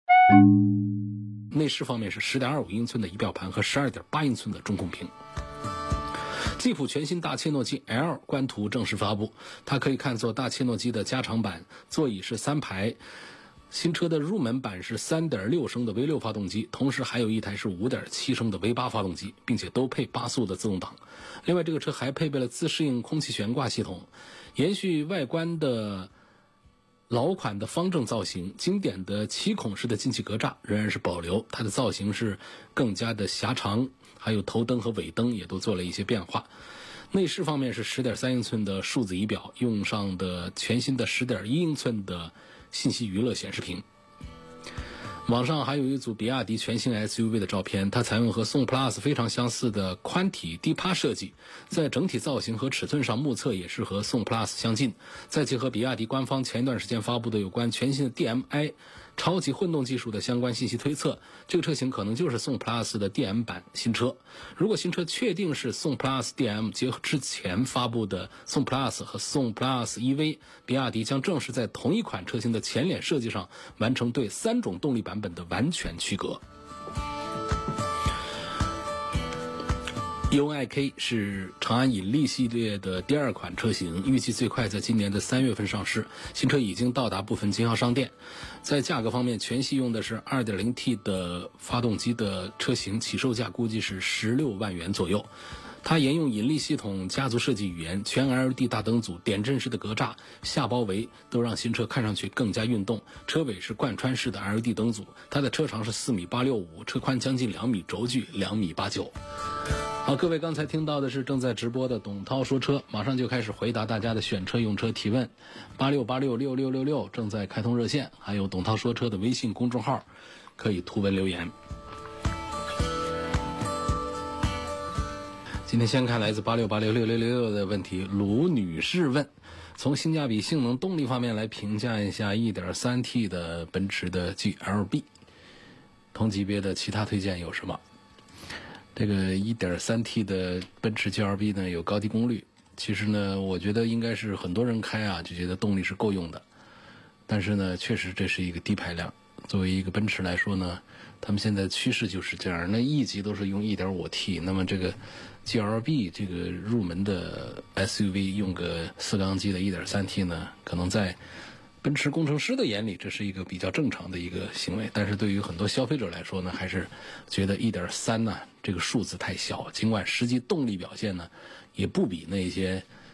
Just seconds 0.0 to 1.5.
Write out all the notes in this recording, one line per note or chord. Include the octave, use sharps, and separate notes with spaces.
F#5
A2 G#3 D4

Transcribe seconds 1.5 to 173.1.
内饰方面是十点二五英寸的仪表盘和十二点八英寸的中控屏。吉普全新大切诺基 L 官图正式发布，它可以看作大切诺基的加长版，座椅是三排。新车的入门版是3.6升的 V6 发动机，同时还有一台是5.7升的 V8 发动机，并且都配八速的自动挡。另外，这个车还配备了自适应空气悬挂系统，延续外观的老款的方正造型，经典的七孔式的进气格栅仍然是保留，它的造型是更加的狭长，还有头灯和尾灯也都做了一些变化。内饰方面是十点三英寸的数字仪表，用上的全新的十点一英寸的。信息娱乐显示屏。网上还有一组比亚迪全新 SUV 的照片，它采用和宋 PLUS 非常相似的宽体低趴设计，在整体造型和尺寸上目测也是和宋 PLUS 相近。再结合比亚迪官方前一段时间发布的有关全新的 DMI。超级混动技术的相关信息推测，这个车型可能就是宋 PLUS 的 DM 版新车。如果新车确定是宋 PLUS DM，结合之前发布的宋 PLUS 和宋 PLUS EV，比亚迪将正式在同一款车型的前脸设计上 完成对三种动力版本的完全区隔。UiK 是长安引力系列的第二款车型，预计最快在今年的三月份上市。新车已经到达部分经销商店。在价格方面，全系用的是 2.0T 的发动机的车型，起售价估计是十六万元左右。它沿用引力系统家族设计语言，全 LED 大灯组、点阵式的格栅、下包围都让新车看上去更加运动。车尾是贯穿式的 LED 灯组，它的车长是四米八六五，车宽将近两米，轴距两米八九。好，各位刚才听到的是正在直播的董涛说车，马上就开始回答大家的选车用车提问，八六八六六六六六正在开通热线，还有董涛说车的微信公众号，可以图文留言。今天先看来自八六八六六六六六的问题，卢女士问：从性价比、性能、动力方面来评价一下 1.3T 的奔驰的 GLB，同级别的其他推荐有什么？这个 1.3T 的奔驰 GLB 呢，有高低功率。其实呢，我觉得应该是很多人开啊，就觉得动力是够用的。但是呢，确实这是一个低排量。作为一个奔驰来说呢，他们现在趋势就是这样。那 E 级都是用 1.5T，那么这个 GLB 这个入门的 SUV 用个四缸机的 1.3T 呢，可能在。奔驰工程师的眼里，这是一个比较正常的一个行为，但是对于很多消费者来说呢，还是觉得一点三呢这个数字太小。尽管实际动力表现呢，也不比那些